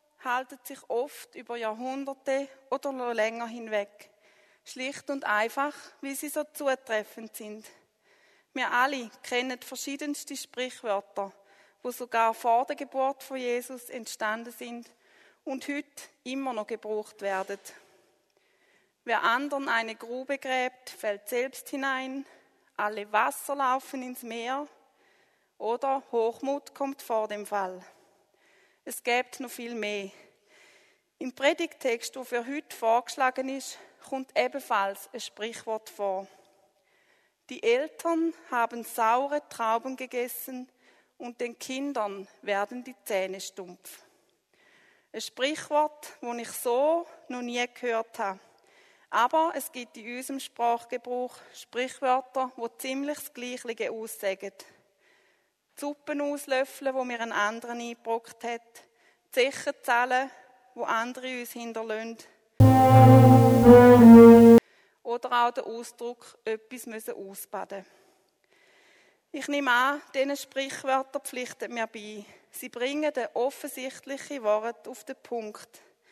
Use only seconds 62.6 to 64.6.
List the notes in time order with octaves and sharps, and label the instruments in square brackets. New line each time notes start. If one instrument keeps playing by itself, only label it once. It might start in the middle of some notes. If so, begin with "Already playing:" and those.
Already playing: [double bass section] A2 C4
A#2
A2 B3
A#3